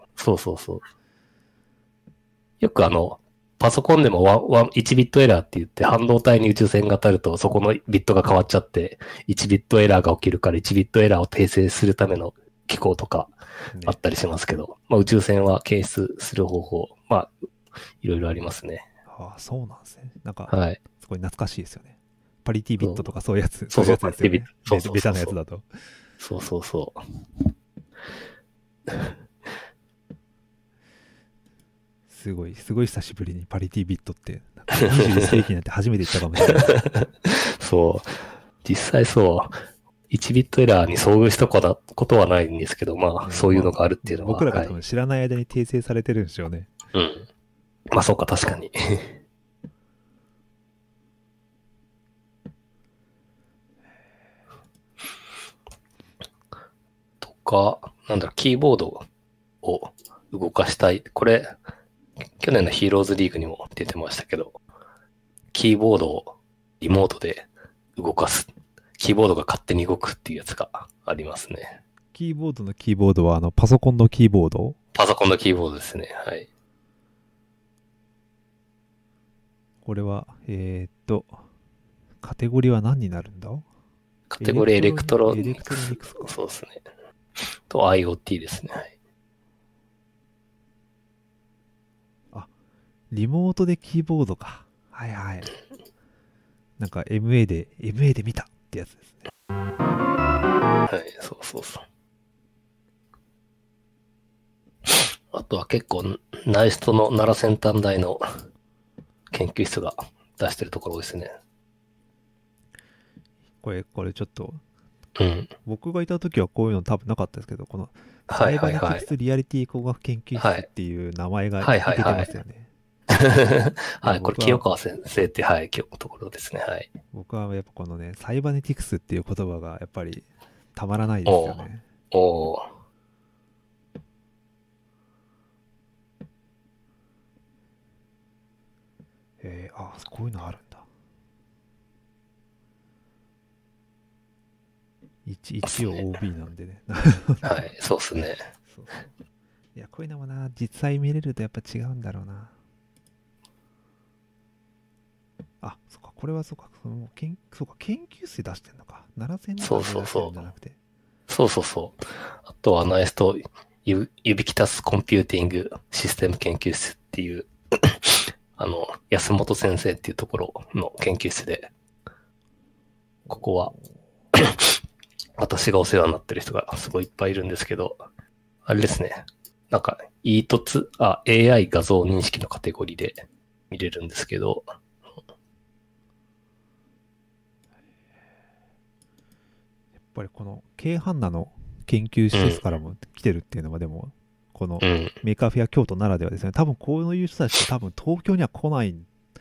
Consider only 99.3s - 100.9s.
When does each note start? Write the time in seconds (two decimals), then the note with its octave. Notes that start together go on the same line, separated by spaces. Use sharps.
99.49 G2
99.79 C3 D#3 F3 A#3
99.99 C4 C#4 F4
100.18 D2 F4 E5 B5 E6
100.43 F#3 G3 C4 D4 F#4
100.62 A#2 E3 G#4 A#4 D6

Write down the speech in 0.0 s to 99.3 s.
そうそうそう。よくあの、パソコンでもワンワン1ビットエラーって言って半導体に宇宙船が当たるとそこのビットが変わっちゃって 1ビットエラーが起きるから1ビットエラーを訂正するための 機構とかねあったりしますけど、まあ宇宙船は検出する方法、まあ、いろいろありますね。ああ、そうなんですね。なんか、はい。すごい懐かしいですよね。パリティビットとかそういうやつ。そうそういやつですよねパリティビットそうそうそうベタなやつだと。そうそうそう。すごい、すごい久しぶりにパリティビットって、なんか21世紀になって初めて言ったかもしれない。そう。実際そう。1ビットエラーに遭遇したことはないんですけど、まあ、そういうのがあるっていうのは。僕らがはい多分知らない間に訂正されてるんでしょうね。うん。まあそうか、確かに。とか、なんだろう、キーボードを動かしたい。これ、去年のヒーローズリーグにも出てましたけど、キーボードをリモートで動かす。キーボードが勝手に動くっていうやつがありますね。キーボードのキーボードは、あの、パソコンのキーボード？パソコンのキーボードですね。はい。これは、えーっと、カテゴリーは何になるんだ？カテゴリーエレクトロエレクトロニクスかそうですね。と IoT ですね。はい。リモートでキーボードか。はいはい。なんか MA で、MA で見たってやつですね。